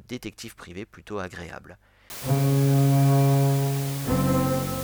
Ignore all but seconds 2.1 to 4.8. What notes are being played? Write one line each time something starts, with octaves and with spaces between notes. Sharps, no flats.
C#3
F#1 C4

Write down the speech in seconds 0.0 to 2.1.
détective privé plutôt agréable.